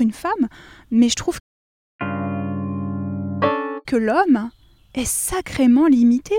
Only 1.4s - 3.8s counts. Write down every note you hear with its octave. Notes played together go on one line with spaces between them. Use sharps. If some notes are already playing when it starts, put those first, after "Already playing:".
G2 C#3 F4
C#4 D4 A4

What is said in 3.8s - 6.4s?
que l'homme est sacrément limité